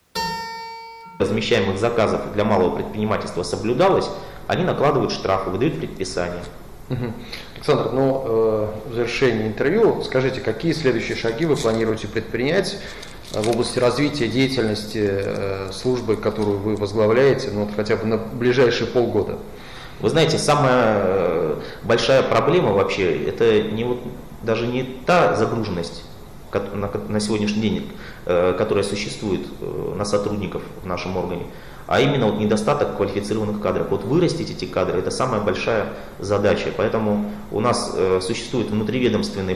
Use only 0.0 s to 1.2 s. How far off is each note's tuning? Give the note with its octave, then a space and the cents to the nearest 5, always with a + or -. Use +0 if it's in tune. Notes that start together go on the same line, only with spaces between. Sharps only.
A#4 -40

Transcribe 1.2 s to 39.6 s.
размещаемых заказов для малого предпринимательства соблюдалась, они накладывают штрафы, выдают предписания. Александр, ну, э, в завершении интервью скажите, какие следующие шаги вы планируете предпринять э, в области развития деятельности э, службы, которую вы возглавляете, ну, вот хотя бы на ближайшие полгода? Вы знаете, самая большая проблема вообще, это не вот, даже не та загруженность, на сегодняшний день, э, которая существует э, на сотрудников в нашем органе, а именно вот недостаток квалифицированных кадров. Вот вырастить эти кадры– это самая большая задача. Поэтому у нас э, существуют внутриведомственные